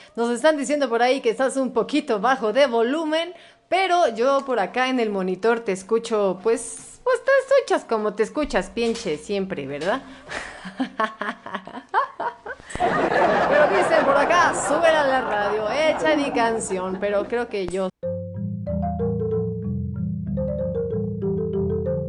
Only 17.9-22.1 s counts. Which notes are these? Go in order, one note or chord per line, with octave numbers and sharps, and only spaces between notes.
G2 F3 C5
A2 E3 G3
E2 E3 G3 D5
F5
A2 E3 G3 A#4
A4
A2 F3 A4
F2 C3 G3
A2 E3 G3
D2 D3 G3
C5
D5
G2 F3 C5
A#4
A2 E3 G3 A4
F2 E3 G3 G4
A4
F2 C3 E3 G3 G4
A4
D3 F3 C5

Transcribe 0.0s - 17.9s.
Nos están diciendo por ahí que estás un poquito bajo de volumen, pero yo por acá en el monitor te escucho, pues pues te escuchas como te escuchas, pinche, siempre, ¿verdad? Pero dicen por acá, sube a la radio, echa mi canción, pero creo que yo